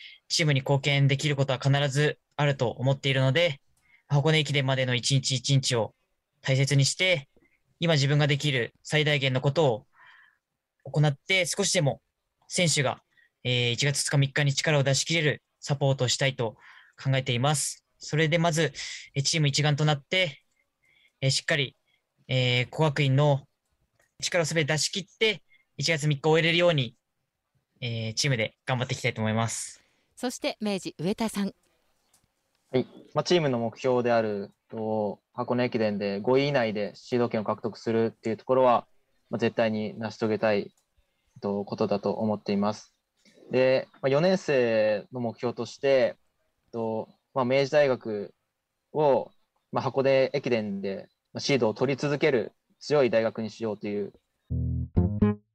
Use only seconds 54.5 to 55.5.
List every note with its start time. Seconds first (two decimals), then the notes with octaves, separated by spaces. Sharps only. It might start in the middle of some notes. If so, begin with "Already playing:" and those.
Already playing: E2 B2
54.97 F2 G#2 F3
55.22 G#2 G#3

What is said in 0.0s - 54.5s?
チームに貢献できることは必ずあると思っているので、箱根駅伝までの一日一日を大切にして、今自分ができる最大限のことを行って少しでも選手が、えー1月2日3日に力を出し切れるサポートをしたいと 考えています。それでまず、チーム一丸となって、えーしっかり、えー、工学院の力をすべて出し切って、1月3日終えれるように、えーチームで頑張っていきたいと思います。そして明治上田さんはい。まあ、チームの目標であると、箱根駅伝で5位以内でシード権を獲得するっていうところは、まあ、絶対に成し遂げたいとことだと思っています。で、まあ、4年生の目標として、とまあ、明治大学を、まあ、箱根駅伝でシードを取り続ける強い大学にしようという